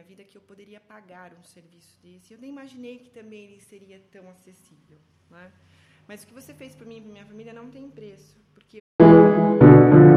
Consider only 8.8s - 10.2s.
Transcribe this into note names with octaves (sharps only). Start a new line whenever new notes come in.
E3 G#3
B2 D3
D3 F3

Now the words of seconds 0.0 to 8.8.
vida que eu poderia pagar um serviço desse. Eu nem imaginei que também ele seria tão acessível, né? Mas o que você fez por mim e por minha família não tem preço, porque